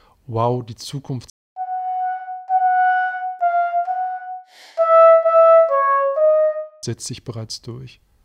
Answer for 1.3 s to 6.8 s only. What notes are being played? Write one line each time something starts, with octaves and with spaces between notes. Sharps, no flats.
F#5
F#5
F5
F#5
E5
E5
C#5
D#5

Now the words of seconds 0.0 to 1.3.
wow, die Zukunft